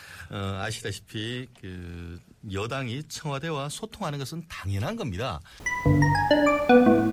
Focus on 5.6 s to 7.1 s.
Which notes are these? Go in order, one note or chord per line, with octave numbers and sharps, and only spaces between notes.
B5
G1
A#5
G#5
D4
D6
B3
A2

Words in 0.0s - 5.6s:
어, 아시다시피 그 여당이 청와대와 소통하는 것은 당연한 겁니다.